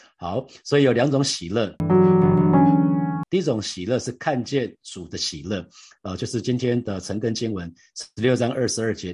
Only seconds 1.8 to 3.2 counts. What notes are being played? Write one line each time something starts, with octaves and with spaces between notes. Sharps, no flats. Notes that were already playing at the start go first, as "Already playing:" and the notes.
Already playing: G2 E3 G3 A3
F#3 G4
G4
G1
G1
F#3 C#4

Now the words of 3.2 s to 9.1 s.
第一种喜乐是看见主的喜乐，呃，就是今天的陈根经文十六章二十二节。